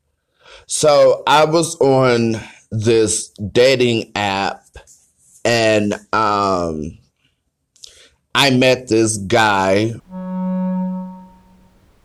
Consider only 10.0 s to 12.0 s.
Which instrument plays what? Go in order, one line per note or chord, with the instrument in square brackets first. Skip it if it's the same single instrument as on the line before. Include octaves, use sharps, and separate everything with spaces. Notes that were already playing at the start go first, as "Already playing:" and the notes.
[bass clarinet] F#3